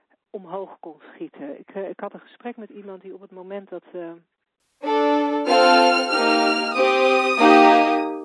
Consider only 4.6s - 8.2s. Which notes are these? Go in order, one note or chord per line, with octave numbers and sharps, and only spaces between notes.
D4 A4
C4 F4 A4 F6
A#3 D#4 G4 F6
C4 G4 D#6
A#3 D#4 G4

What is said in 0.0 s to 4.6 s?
omhoog kon schieten. Ik, uh, ik had een gesprek met iemand die op het moment dat uh,